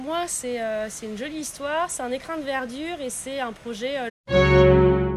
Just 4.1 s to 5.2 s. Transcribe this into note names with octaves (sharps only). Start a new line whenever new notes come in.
C#2 C#3 F#3 C#5